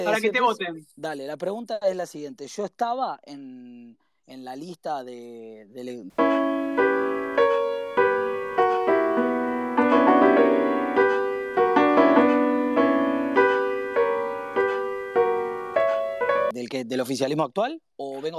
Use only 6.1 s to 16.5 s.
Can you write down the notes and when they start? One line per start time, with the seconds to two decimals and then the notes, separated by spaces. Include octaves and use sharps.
6.18 C#4 E4
6.77 G4 B4
7.38 A#4 C#5
7.97 G4 B4
8.58 F#4 A#4
8.87 E4 G4
9.17 B3
9.77 B3 D4
9.92 C#4 E4
10.07 D4 F#4
10.22 E4 G4
10.37 A#4 C#5
10.96 G4 B4
11.57 F#4 A#4
11.76 D4 F#4
11.97 C#4 E4
12.16 B3 D4
12.76 C#4 E4
13.36 G4 B4
13.96 A#4 C#5
14.56 G4 B4
15.16 F#4 A#4
15.76 C#5 E5
16.21 B4
16.29 C#5
16.35 D5